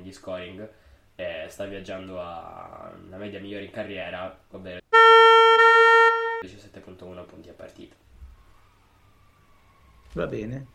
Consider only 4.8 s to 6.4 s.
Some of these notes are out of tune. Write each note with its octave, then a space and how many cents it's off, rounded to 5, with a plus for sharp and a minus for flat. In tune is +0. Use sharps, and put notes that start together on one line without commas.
A#4 -45
A#4 -30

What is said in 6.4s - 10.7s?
17.1 punti a partita. Va bene,